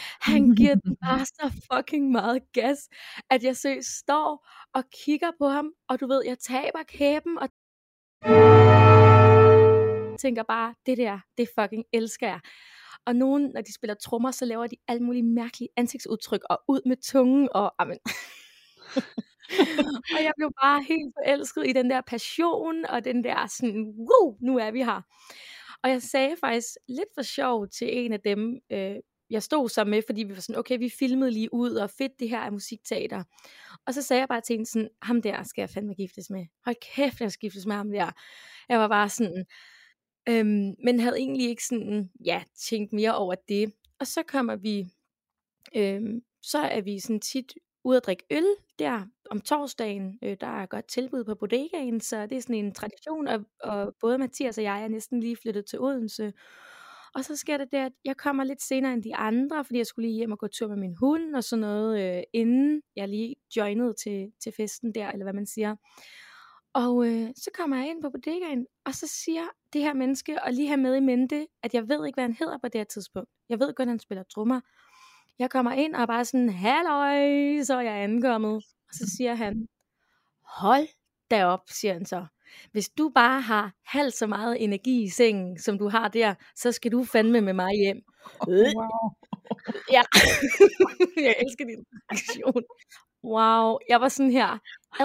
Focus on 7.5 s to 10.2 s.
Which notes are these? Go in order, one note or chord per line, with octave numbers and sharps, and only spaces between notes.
G#2 B2 A4 D#5